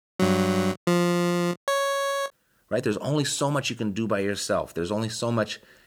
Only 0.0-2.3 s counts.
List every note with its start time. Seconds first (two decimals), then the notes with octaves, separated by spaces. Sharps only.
0.19 G2 F#3
0.87 F3
1.68 C#5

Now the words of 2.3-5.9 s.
Right? There's only so much you can do by yourself. There's only so much